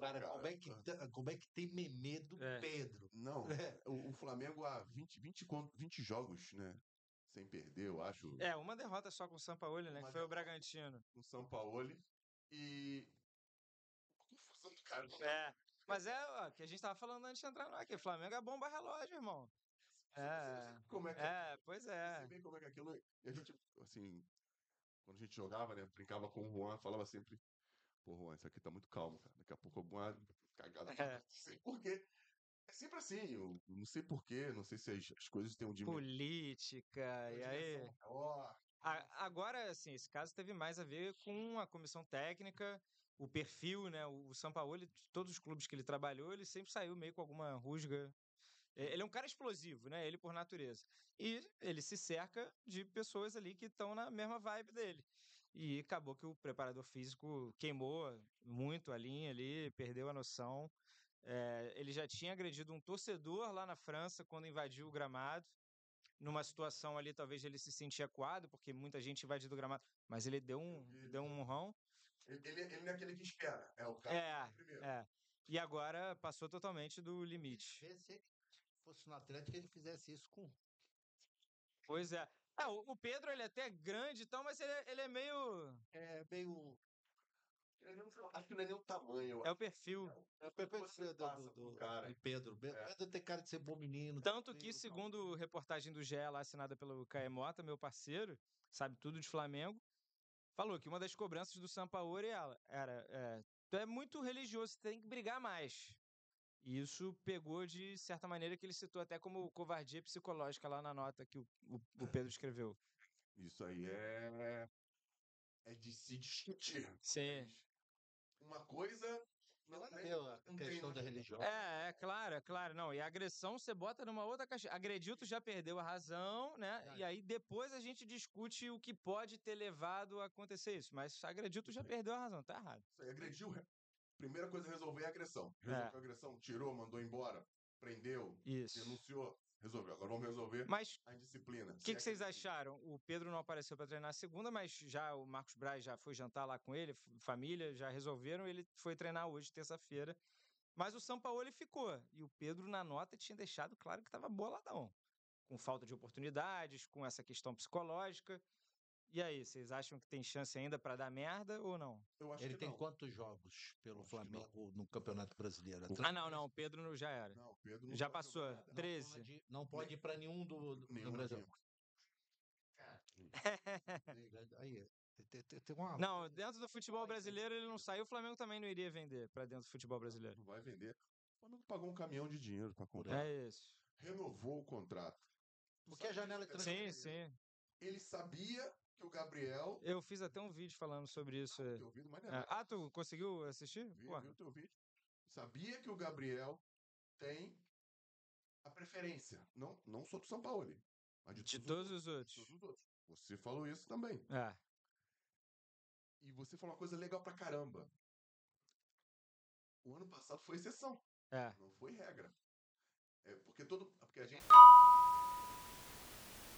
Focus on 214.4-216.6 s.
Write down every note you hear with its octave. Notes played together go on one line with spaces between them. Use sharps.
B5 D#6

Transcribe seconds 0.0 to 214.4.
Cara, cara. como é que, tá- como é que tem meme do É. Pedro? Não, É. o, o Flamengo há 20, 20, con- 20 jogos, né? Sem perder, eu acho, É, uma derrota só com o Sampaoli, né? Uma Que foi o. Bragantino. com o São Paulo. E. Confusão do cara. É. Mas é ó, que a gente tava falando antes de entrar no aqui. Flamengo é bomba relógio, irmão. É. Como é que É, pois é. Você vê como é que aquilo. E a gente, assim, quando a gente jogava, né? Brincava com o Juan, falava sempre: Pô, Juan, isso aqui tá muito calmo, cara. Daqui a pouco alguma cagada. É. acontecer." Porque é sempre assim. Eu não sei porquê, não sei se as, as coisas têm um dimensão. Política, e aí. maior. A- Agora, assim, esse caso teve mais a ver com a comissão técnica, o perfil, né? O Sampaoli, de todos os clubes que ele trabalhou, ele sempre saiu meio com alguma rusga. Ele é um cara explosivo, né? Ele por natureza. E ele se cerca de pessoas ali que estão na mesma vibe dele. E acabou que o preparador físico queimou muito a linha ali, perdeu a noção. É, ele já tinha agredido um torcedor lá na França quando invadiu o gramado numa situação ali, talvez ele se sentia acuado, porque muita gente invadiu o gramado, mas ele deu um, vi, deu um murrão. Ele, ele, ele não é aquele que espera. É o cara que É, primeiro. é. E agora passou totalmente do limite. Se ele fosse no Atlético, ele fizesse isso com. Pois é. Ah, o o Pedro, ele é até grande e tal, mas ele, é- ele é meio. É meio. Acho que não é nem o tamanho. É o perfil. É o perfil Você do, do, do- cara. do Pedro. É. Pedro tem cara de ser bom menino. Tanto que, segundo reportagem do GE lá assinada pelo Caê Mota, meu parceiro, sabe tudo de Flamengo, falou que uma das cobranças do Sampaoli ela- era: é, tu é muito religioso, você tem que brigar mais. E isso pegou de certa maneira que ele citou até como covardia psicológica lá na nota que o, o- o Pedro escreveu. Isso aí é. É de se discutir. Sim. Mas Uma coisa. Não, Nada a nem- ver a não tem questão da religião. É, é claro, é claro. Não, e a agressão você bota numa outra caixa. Agrediu, tu já perdeu a razão, né? Verdade. E aí depois a gente discute o que pode ter levado a acontecer isso. Mas agrediu, tu já perdeu a razão, tá errado. Isso aí, agrediu. re- Primeira coisa é resolver a agressão. É. Resolveu a agressão, tirou, mandou embora, prendeu, Isso. denunciou, resolveu. Agora vamos resolver Mas a disciplina. o Se que, é que vocês ele- acharam? O Pedro não apareceu para treinar a segunda, mas já o Marcos Braz já foi jantar lá com ele, família, já resolveram, ele foi treinar hoje, terça-feira. Mas o Sampaoli ficou. E o Pedro, na nota, tinha deixado claro que estava boladão. Com falta de oportunidades, com essa questão psicológica. E aí, vocês acham que tem chance ainda para dar merda ou não? Eu acho Ele que tem não. quantos jogos pelo Acho. Flamengo no Campeonato Brasileiro? O- Ah, não, não. O Pedro já era. Não, o Pedro não Já passou. nada. Não 13. pode, não pode ir para nenhum do, do, do Nenhum Brasil. time. Aí, tem, tem- uma. Não, dentro do futebol vai. brasileiro ele não saiu. O Flamengo também não iria vender para dentro do futebol brasileiro. Não vai vender. O Flamengo pagou um caminhão de dinheiro para comprar. É isso. Renovou o contrato. Tu Porque a janela né? Sim, sim. Ele sabia que o Gabriel. Eu fiz até um vídeo falando sobre isso. Não, é. teu mas não é. Ah, tu conseguiu assistir? Vi, Pô, vi o teu vídeo. Sabia que o Gabriel tem a preferência. Não, não só do São Paulo, mas de, de todos os os outros. outros. Todos os outros. Você falou isso também. É. E você falou uma coisa legal pra caramba. O ano passado foi exceção, É. não foi regra. É porque todo. Porque a gente.